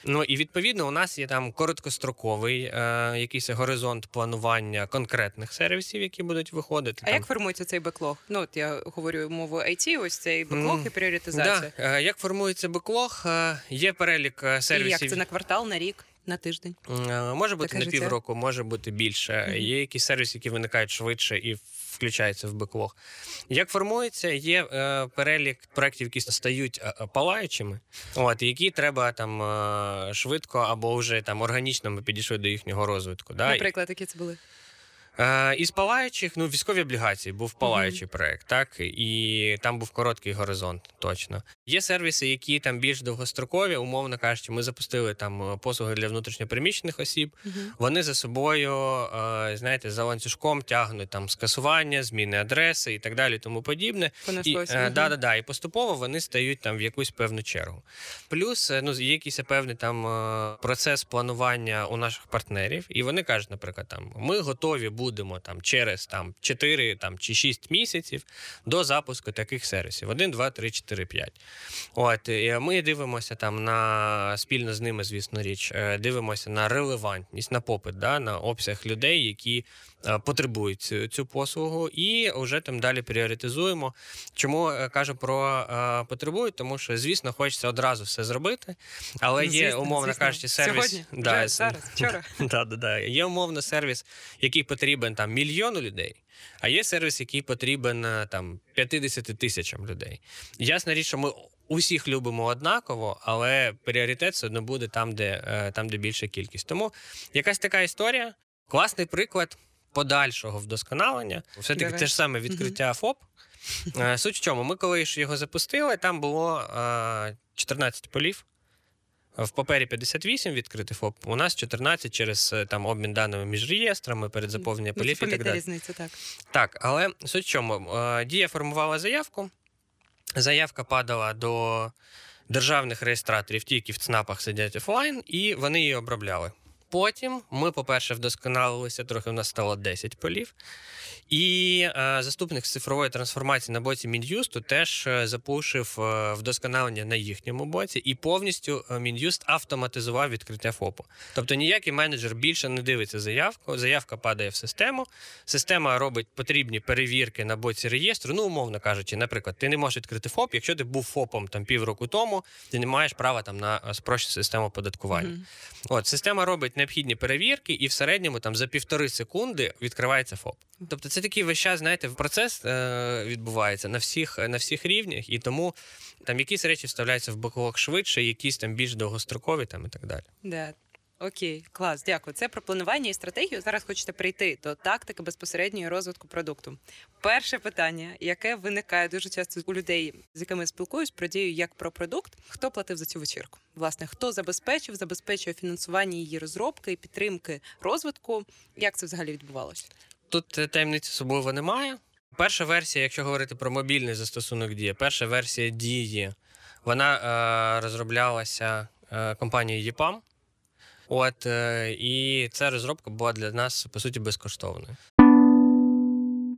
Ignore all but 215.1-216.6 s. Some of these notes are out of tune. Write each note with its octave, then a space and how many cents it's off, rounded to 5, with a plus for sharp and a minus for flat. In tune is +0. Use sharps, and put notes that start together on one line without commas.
B3 +0 D4 -10